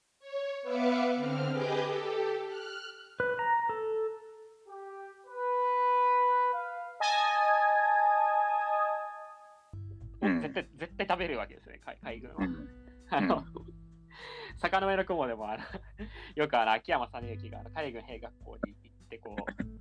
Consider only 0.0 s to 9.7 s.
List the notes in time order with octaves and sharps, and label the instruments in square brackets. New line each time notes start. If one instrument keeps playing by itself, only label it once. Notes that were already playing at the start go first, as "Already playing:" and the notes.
[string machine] C#5
B3 B4 E5 F5 D6 C#7
D3 C4 F6
G4 G#4 B4 D#5 D6 G6
G4 A4
F6 F#6
[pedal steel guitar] B4
A#5
A4
[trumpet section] G4
B4
F5
[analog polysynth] D#5 G#5 A5 D#6